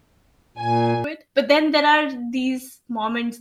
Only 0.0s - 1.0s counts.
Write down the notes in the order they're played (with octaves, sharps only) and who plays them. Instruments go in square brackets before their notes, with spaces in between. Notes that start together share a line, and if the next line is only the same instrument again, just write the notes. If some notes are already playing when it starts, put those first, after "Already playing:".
[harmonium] A#2 [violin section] G#5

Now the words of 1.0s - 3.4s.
it? But then there are these moments